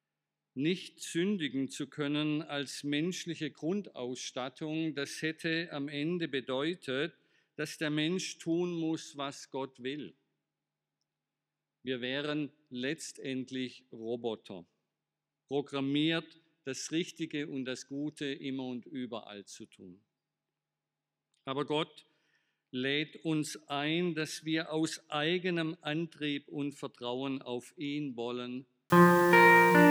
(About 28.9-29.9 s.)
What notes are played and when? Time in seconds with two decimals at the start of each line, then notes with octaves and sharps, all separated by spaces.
28.92 F3
29.33 A#4
29.75 D4